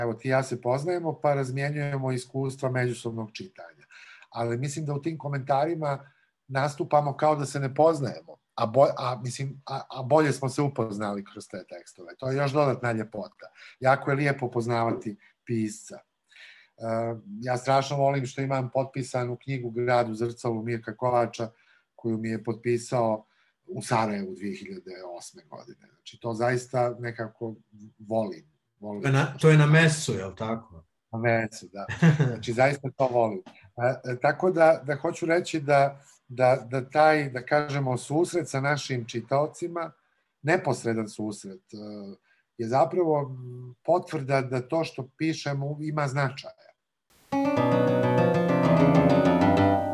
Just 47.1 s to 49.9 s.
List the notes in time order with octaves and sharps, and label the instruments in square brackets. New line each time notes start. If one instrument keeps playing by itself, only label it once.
[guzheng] C#4
D4
B2 D#4
F#3
F#3
B2
F3
F3
C3 D4
E2 D#4
C#3 D4
F2
F#3 D#4
F2
G2
G2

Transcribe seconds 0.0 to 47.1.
Evo, ti ja se poznajemo, pa razmjenjujemo iskustva međusobnog čitanja. Ali mislim da u tim komentarima nastupamo kao da se ne poznajemo, a, bo, a, mislim, a, a bolje smo se upoznali kroz te tekstove. To je još dodatna ljepota. Jako je lijepo poznavati pisca. Uh, ja strašno volim što imam potpisanu knjigu Gradu Zrcalu Mirka Kovača, koju mi je potpisao u Sarajevu 2008. godine. Znači, to zaista nekako volim. volim. To, na, to je na mesu, je li tako? Na mesu, da. Znači, zaista to volim. E, tako da, da hoću reći da, da, da taj, da kažemo, susret sa našim čitaocima, neposredan susret, uh, je zapravo potvrda da to što pišemo ima značaja.